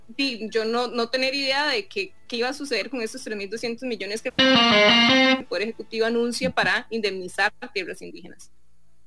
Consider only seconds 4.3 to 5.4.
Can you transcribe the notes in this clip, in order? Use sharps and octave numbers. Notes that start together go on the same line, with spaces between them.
C4
A#3
G#3
A#3
C4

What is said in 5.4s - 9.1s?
el Poder Ejecutivo anuncia para indemnizar a tierras indígenas.